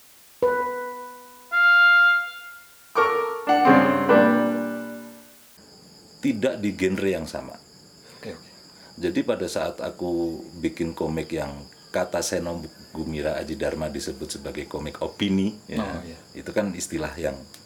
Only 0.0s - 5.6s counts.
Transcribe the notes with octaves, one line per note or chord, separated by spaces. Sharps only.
B4
F5
A4 A#4 C#6 D6
D4 F#5
G2 C#3 C4
A#2 G3 D4 B4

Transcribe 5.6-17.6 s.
tidak di genre yang sama. Oke oke. Jadi pada saat aku bikin komik yang kata Seno Gumira Aji Dharma disebut sebagai komik opini, ya, Oh, iya. itu kan istilah yang